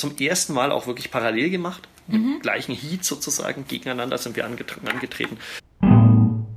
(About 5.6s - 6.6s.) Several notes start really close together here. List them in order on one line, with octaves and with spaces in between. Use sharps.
G3 B3 A2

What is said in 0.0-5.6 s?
zum ersten Mal auch wirklich parallel gemacht. Mhm. Im gleichen Heat sozusagen gegeneinander sind wir angetreten